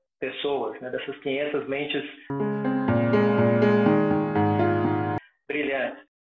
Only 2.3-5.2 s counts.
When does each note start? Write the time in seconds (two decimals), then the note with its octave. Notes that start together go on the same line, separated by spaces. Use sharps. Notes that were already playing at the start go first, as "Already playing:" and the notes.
Already playing: C#3
2.40 G#3
2.64 C4
2.88 A#2
3.13 G#3
3.38 A#2
3.62 G#3
3.86 D#3
4.11 D#3
4.35 G#2
4.59 F4
4.84 D#3